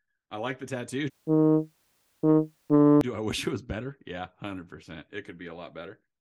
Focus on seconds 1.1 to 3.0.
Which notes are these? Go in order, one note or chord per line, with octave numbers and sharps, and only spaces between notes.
D#3
D#3
D3